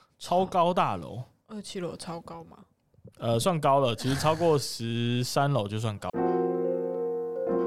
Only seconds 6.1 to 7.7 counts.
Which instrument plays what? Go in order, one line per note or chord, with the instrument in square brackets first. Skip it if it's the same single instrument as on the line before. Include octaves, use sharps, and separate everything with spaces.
[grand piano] F3 C4 F#4 [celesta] A#4
[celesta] C5
A#4
C5
A#4
C5
A#4
C5
A#4
C5
[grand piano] F#3 C4 F4 [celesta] A#4